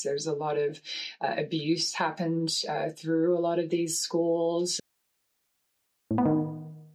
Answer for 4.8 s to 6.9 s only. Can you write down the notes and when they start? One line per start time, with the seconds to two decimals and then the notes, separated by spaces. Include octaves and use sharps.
6.11 A2
6.18 B3
6.26 D#3